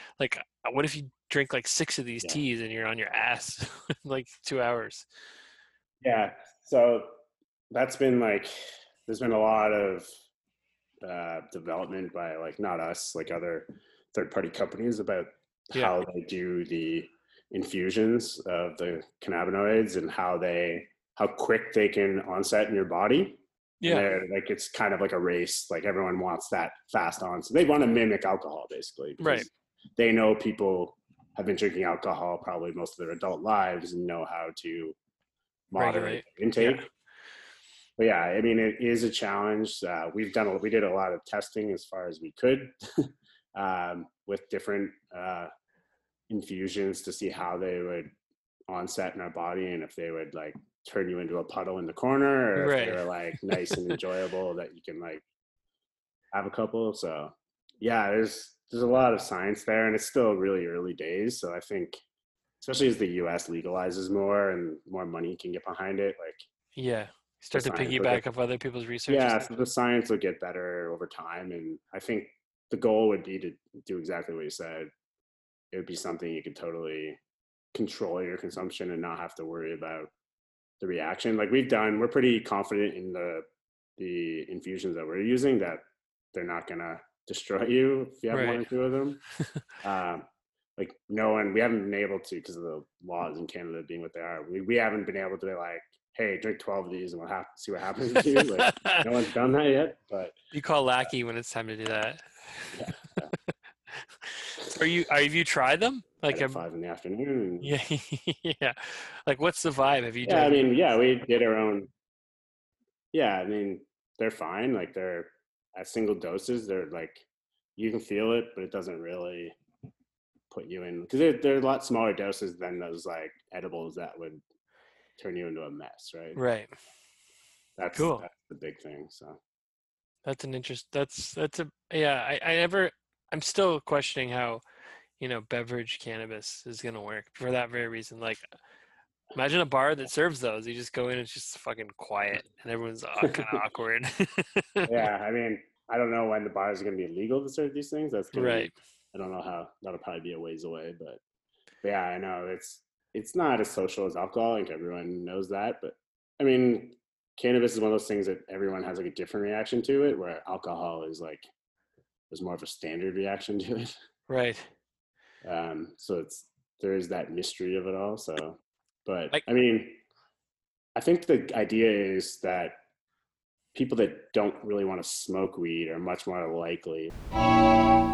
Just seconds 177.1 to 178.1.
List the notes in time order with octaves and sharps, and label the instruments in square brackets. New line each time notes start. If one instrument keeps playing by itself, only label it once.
[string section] A#1 E4 C#5 [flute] G5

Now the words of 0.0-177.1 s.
Like, what if you drink like six of these Yeah. teas and you're on your ass like two hours? yeah. So that's been like there's been a lot of uh, development by like not us, like other third party companies about Yeah. how they do the infusions of the cannabinoids and how they how quick they can onset in your body. Yeah. Like it's kind of like a race. Like everyone wants that fast on, so they want to mimic alcohol basically. Right. They know people have been drinking alcohol probably most of their adult lives and know how to moderate intake. Yeah. But yeah, I mean, it is a challenge. Uh, we've done a, we did a lot of testing as far as we could um, with different uh, infusions to see how they would onset in our body and if they would like turn you into a puddle in the corner or Right. if they were like nice and enjoyable that you can like have a couple. So yeah, there's there's a lot of science there and it's still really early days. So I think especially as the US legalizes more and more money can get behind it, like Yeah. Start to piggyback off other people's research. yeah, so the science will get better over time, and I think the goal would be to do exactly what you said. It would be something you could totally control your consumption and not have to worry about the reaction. Like we've done, we're pretty confident in the the infusions that we're using that they're not gonna destroy you if you have one or Right. two of them. um, like no one, we haven't been able to because of the laws in Canada being what they are. We we haven't been able to be like, hey, drink twelve of these and we'll have see what happens to you. Like, no one's done that yet, but you call lackey when it's time to do that. Yeah, are you? Are, have you tried them? Like, at five in the afternoon. yeah, yeah. Like, what's the vibe? Have you? yeah. I done- mean, yeah, we did our own. Yeah, I mean, they're fine. Like they're at single doses. They're like you can feel it, but it doesn't really put you in because they're, they're a lot smaller doses than those like edibles that would turn you into a mess, right? right. That's Cool. that's the big thing. So That's an interest. That's that's a yeah. I I never. I'm still questioning how, you know, beverage cannabis is gonna work for that very reason. Like, imagine a bar that serves those. You just go in, it's just fucking quiet, and everyone's kind of awkward. yeah, I mean, I don't know when the bars are going to be legal to serve these things. That's gonna be- right. I don't know how that'll probably be a ways away, but, but yeah, I know it's it's not as social as alcohol. I think everyone knows that, but I mean, cannabis is one of those things that everyone has like a different reaction to it, where alcohol is like there's more of a standard reaction to it. Right. Um, so it's there is that mystery of it all. So, but Like- I mean, I think the idea is that people that don't really want to smoke weed are much more likely.